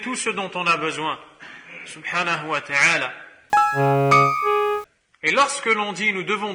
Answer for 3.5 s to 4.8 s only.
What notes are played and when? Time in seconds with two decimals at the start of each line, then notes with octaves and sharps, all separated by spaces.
3.53 G#5 E6
3.75 C#3
4.11 D6 D#6 C#7
4.45 G#4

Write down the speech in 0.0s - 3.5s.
tout ce dont on a besoin subhanahu wa ta'ala